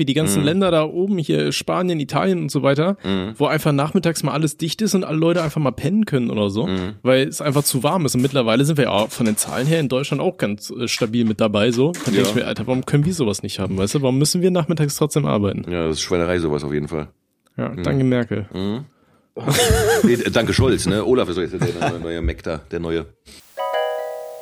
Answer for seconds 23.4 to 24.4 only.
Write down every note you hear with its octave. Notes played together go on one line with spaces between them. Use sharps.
C#5 D#5 E5 F#5 B5 D#6
B4 D#5 F5 G5 G#6 F#7
E5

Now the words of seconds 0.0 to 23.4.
Wie die ganzen Länder da oben, hier Spanien, Italien und so weiter, wo einfach nachmittags mal alles dicht ist und alle Leute einfach mal pennen können oder so, weil es einfach zu warm ist. Und mittlerweile sind wir ja von den Zahlen her in Deutschland auch ganz äh, stabil mit dabei, so. Denke Ja. ich mir, Alter, warum können wir sowas nicht haben, weißt du? Warum müssen wir nachmittags trotzdem arbeiten? ja, das ist Schweinerei sowas auf jeden Fall. Ja, danke Merkel. Nee, äh, danke Scholz, ne? Olaf ist jetzt der neue, neue Mac da, der neue.